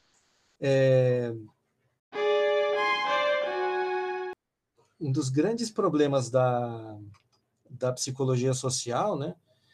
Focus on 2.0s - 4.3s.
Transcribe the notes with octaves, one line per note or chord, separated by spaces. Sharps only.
G#4 D5
G#5 C6
C5 D5
F#4 G#5